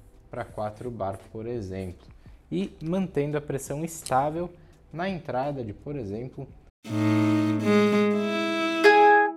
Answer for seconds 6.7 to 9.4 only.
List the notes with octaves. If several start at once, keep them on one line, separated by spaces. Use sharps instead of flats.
A2 D#4
G#3
E4
G#4 G#5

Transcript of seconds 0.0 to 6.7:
para 4 bar, por exemplo e mantendo a pressão estável na entrada de, por exemplo,